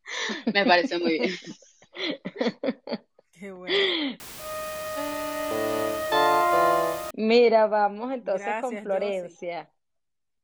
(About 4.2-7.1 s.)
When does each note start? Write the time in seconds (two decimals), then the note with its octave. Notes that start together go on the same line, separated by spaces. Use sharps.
4.42 D#5
4.97 D4
5.50 A2
6.12 D3 F4 A5
6.53 E3 D5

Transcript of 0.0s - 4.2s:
Me parece muy bien. Qué bueno.